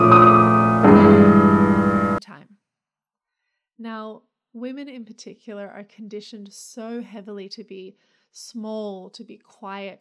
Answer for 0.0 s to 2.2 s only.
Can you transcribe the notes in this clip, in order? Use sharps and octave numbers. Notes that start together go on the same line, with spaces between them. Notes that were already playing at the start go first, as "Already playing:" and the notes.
Already playing: A#2 F3 A3 C#4 D6 D#6
D#6
G2 E3 G#3